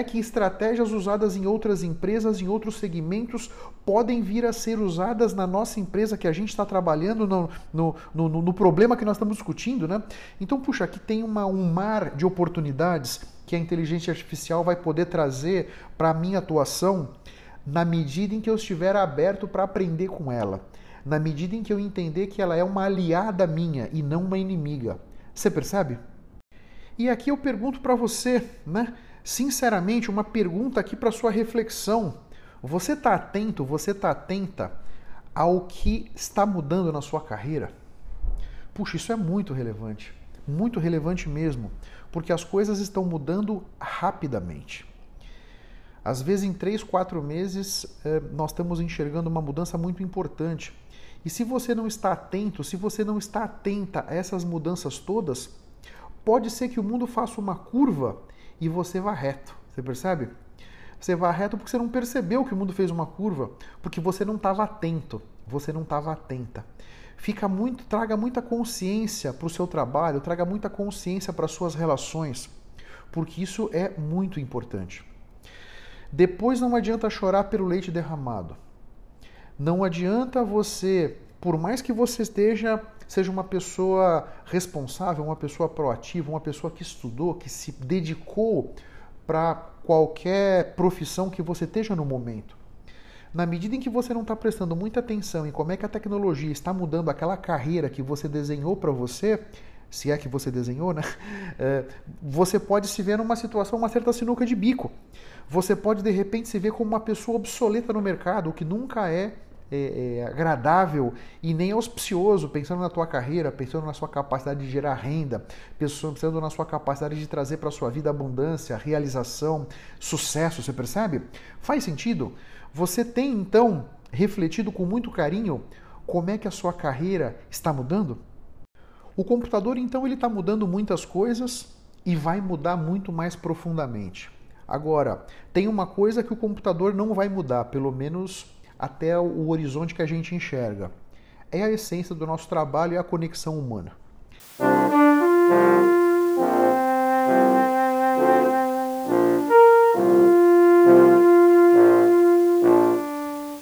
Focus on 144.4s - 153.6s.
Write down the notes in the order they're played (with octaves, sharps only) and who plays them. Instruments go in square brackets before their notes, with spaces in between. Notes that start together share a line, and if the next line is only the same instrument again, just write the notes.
[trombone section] C2 C3 F3 D4
D4
F4
C2 C3 F3
A#1 A#2 F3 C4
C2 C3 F3
D2 D3 F3
A#1 A#2 F3 D4
A#4
C2 A#2 F3 F4
C2 C3 F3
A#1 A#2 F3
A#1 A#2 F3 D4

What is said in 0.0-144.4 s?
que estratégias usadas em outras empresas, em outros segmentos, podem vir a ser usadas na nossa empresa que a gente está trabalhando no, no, no, no, problema que nós estamos discutindo, né? Então, puxa, aqui tem uma, um mar de oportunidades que a inteligência artificial vai poder trazer para a minha atuação na medida em que eu estiver aberto para aprender com ela, na medida em que eu entender que ela é uma aliada minha e não uma inimiga. Você percebe? E aqui eu pergunto para você, né? Sinceramente, uma pergunta aqui para sua reflexão. Você está atento, você está atenta ao que está mudando na sua carreira? Puxa, isso é muito relevante muito relevante mesmo, porque as coisas estão mudando rapidamente. Às vezes, em três, quatro meses, eh, nós estamos enxergando uma mudança muito importante. E se você não está atento, se você não está atenta a essas mudanças todas, pode ser que o mundo faça uma curva e você vá reto. Você percebe? Você vai reto porque você não percebeu que o mundo fez uma curva, porque você não estava atento, você não estava atenta. Fica muito, traga muita consciência para o seu trabalho, traga muita consciência para as suas relações, porque isso é muito importante. Depois não adianta chorar pelo leite derramado. Não adianta você, por mais que você esteja seja uma pessoa responsável, uma pessoa proativa, uma pessoa que estudou, que se dedicou para qualquer profissão que você esteja no momento. Na medida em que você não está prestando muita atenção em como é que a tecnologia está mudando aquela carreira que você desenhou para você, se é que você desenhou, né? É, você pode se ver numa situação, uma certa sinuca de bico. Você pode de repente se ver como uma pessoa obsoleta no mercado, o que nunca é é, é, agradável e nem auspicioso, pensando na tua carreira, pensando na sua capacidade de gerar renda, pensando na sua capacidade de trazer para a sua vida abundância, realização, sucesso, você percebe? Faz sentido? Você tem então refletido com muito carinho como é que a sua carreira está mudando? O computador então ele está mudando muitas coisas e vai mudar muito mais profundamente. Agora, tem uma coisa que o computador não vai mudar, pelo menos até o horizonte que a gente enxerga. É a essência do nosso trabalho e a conexão humana.